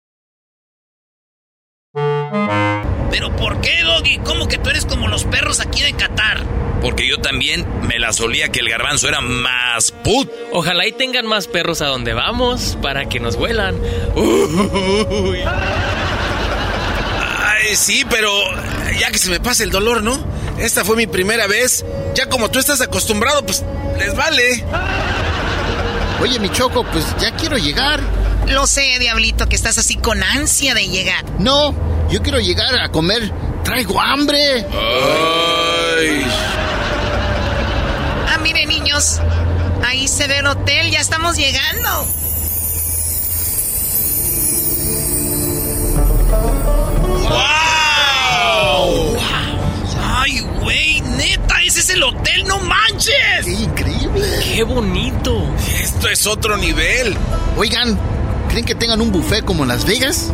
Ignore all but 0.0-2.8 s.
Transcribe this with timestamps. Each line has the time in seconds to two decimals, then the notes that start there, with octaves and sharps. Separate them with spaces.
1.96 D3
2.31 G#3
2.48 G#2